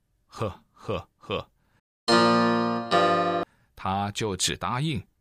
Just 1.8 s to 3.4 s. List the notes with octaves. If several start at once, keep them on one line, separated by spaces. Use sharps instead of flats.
A#2 F3 C6
G2 F3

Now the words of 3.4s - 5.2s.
他就只答应。